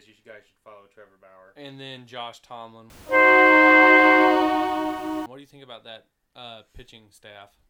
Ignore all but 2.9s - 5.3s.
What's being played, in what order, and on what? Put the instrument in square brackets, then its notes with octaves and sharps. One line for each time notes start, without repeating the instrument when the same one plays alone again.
[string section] D#4 F#4 [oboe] C5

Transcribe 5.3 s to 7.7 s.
What do you think about that uh, pitching staff?